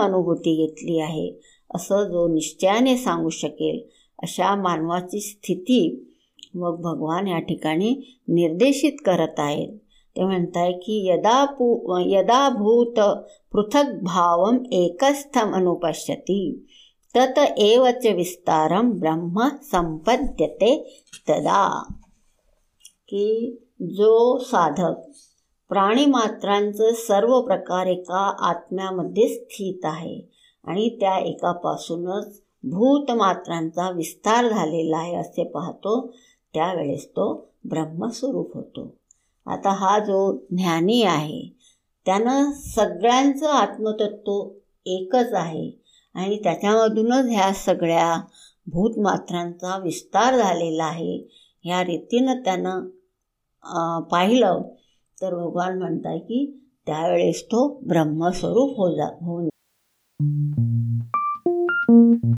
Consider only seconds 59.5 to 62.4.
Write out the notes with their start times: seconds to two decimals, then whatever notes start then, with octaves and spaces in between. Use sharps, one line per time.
60.20 D3
60.58 A#2
61.14 D6
61.46 F4
61.69 F6
61.89 A#3
62.23 A#2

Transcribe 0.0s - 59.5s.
अनुभूती घेतली आहे. असं जो निश्चयाने सांगू शकेल अशा मानवाची स्थिती मग भगवान या ठिकाणी निर्देशित करत आहेत. ते म्हणताय की यदा पू यदाभूत पृथक भावम एकस्थम अनुपश्यती तत एवच विस्तारम ब्रह्म संपद्यते तदा. की जो साधक प्राणीमात्रांचं सर्व प्रकार एका आत्म्यामध्ये स्थित आहे आणि त्या एकापासूनच भूतमात्रांचा विस्तार झालेला आहे असे पाहतो त्यावेळेस तो ब्रह्मस्वरूप होतो. आता हा जो ज्ञानी आहे त्यानं सगळ्यांचं आत्मतत्व एकच आहे आणि त्याच्यामधूनच ह्या सगळ्या भूतमात्रांचा विस्तार झालेला आहे. ह्या रीतीनं त्यानं पाहिलं तर भगवान म्हणताय की त्यावेळेस तो ब्रह्मस्वरूप हो जा होऊन